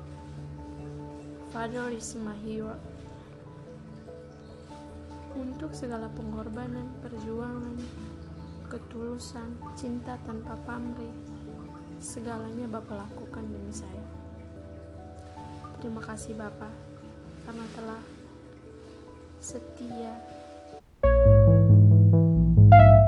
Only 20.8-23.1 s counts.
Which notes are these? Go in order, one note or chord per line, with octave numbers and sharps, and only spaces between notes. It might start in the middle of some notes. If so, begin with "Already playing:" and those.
A#1 C#5
G#2
E3
G#2
E3
E3
A#1
G#2
F5
A#1 E5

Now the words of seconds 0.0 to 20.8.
Father is my hero untuk segala pengorbanan, perjuangan, ketulusan, cinta tanpa pamrih, segalanya Bapak lakukan demi saya. Terima kasih Bapak, karena telah setia